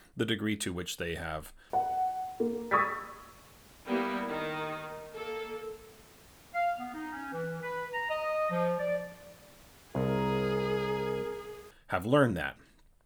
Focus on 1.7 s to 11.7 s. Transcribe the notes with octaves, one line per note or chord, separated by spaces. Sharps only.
F#5
A#3
C#6 D#6 E6 G#6 A6 B6
G3 A#3 B3 E4
D#3
A#3 A4
F5
B3
D#4
C#4
E3
B4
A#5
D#5
F3
D5
C2 G#4 A#4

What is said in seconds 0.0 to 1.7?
the degree to which they have,